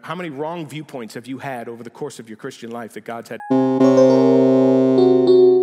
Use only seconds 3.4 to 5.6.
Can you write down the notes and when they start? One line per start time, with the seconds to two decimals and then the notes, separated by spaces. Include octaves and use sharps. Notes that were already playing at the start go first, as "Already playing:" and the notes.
Already playing: G#5
3.50 C3
3.80 C3 C#5
3.97 C5
4.10 A#4
4.98 F#4
5.27 F#4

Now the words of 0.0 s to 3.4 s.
how many wrong viewpoints have you had over the course of your Christian life that God's had